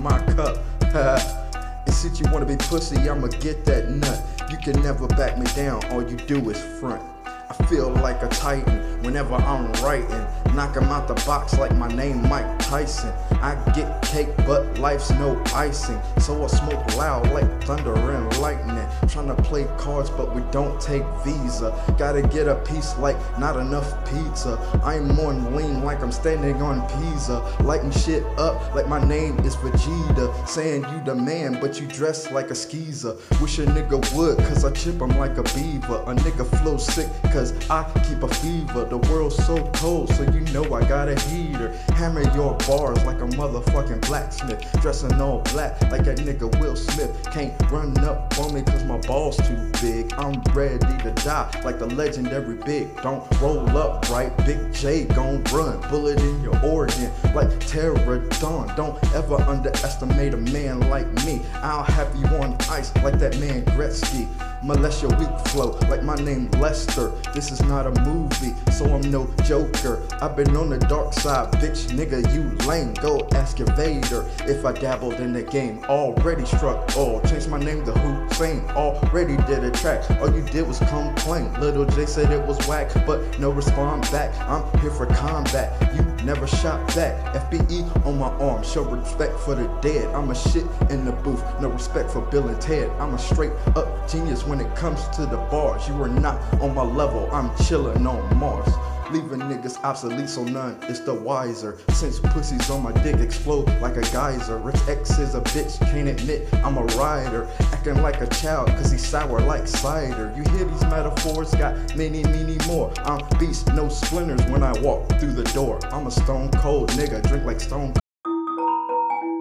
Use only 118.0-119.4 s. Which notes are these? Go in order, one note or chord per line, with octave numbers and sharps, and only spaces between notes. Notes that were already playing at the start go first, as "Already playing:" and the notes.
E4 D#6
D#6
B4 A#5
B5
B4 A#5
G#5
E4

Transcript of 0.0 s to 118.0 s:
my cup. and since you wanna be pussy, I'ma get that nut. You can never back me down. All you do is front. I feel like a titan whenever I'm writing. Knock 'em out the box like my name Mike Tyson. I get cake, but life's no icing. So I smoke loud like thunder and lightning. Tryna play cards, but we don't take Visa. Gotta get a piece like not enough pizza. I'm on lean like I'm standing on Pisa. Lighting shit up like my name is Vegeta. Saying you the man, but you dress like a skeezer. Wish a nigga would, cause I chip him like a beaver. A nigga flow sick, cause I keep a fever. The world's so cold, so you know I got a heater. Hammer your bars like a motherfucking blacksmith. Dressing all black like a nigga Will Smith. Can't run up on me cause my balls too big. I'm ready to die like the legendary Big. Don't roll up right, Big J gon' run. Bullet in your organ like Pterodon. Don't ever underestimate a man like me. I'll have you on ice like that man Gretzky. Molest your weak flow like my name Lester. This is not a movie, so I'm no joker. I've been on the dark side, bitch, nigga, you lame. Go ask your Vader if I dabbled in the game. Already struck all. Changed my name to Hussein. Already did a track. All you did was complain. Little J said it was whack, but no respond back. I'm here for combat. You never shot back. FBE on my arm. Show respect for the dead. I'm a shit in the booth. No respect for Bill and Ted. I'm a straight up genius when it comes to the bars. You are not on my level. I'm chillin' on Mars. Leaving niggas obsolete so none is the wiser. Since pussies on my dick explode like a geyser. Rich X is a bitch, can't admit I'm a rider. Acting like a child, cause he's sour like cider. You hear these metaphors, got many, many more. I'm beast, no splinters when I walk through the door. I'm a stone cold nigga, drink like stone